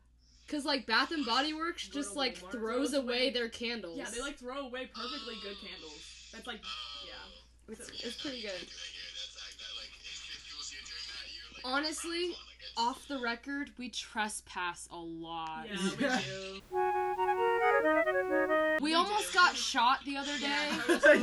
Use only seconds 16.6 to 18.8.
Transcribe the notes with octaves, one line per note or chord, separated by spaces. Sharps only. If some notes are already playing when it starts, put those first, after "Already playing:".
F#4 G#5
F#4
F#4 A#5
G#5
A#4 A#5
G#4 F#5
C#5
D#4 D#5
E5
F#4 D#5
C#5
D#4 C#5
D#4 D#5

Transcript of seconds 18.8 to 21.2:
we almost do. got shot the other day Yeah.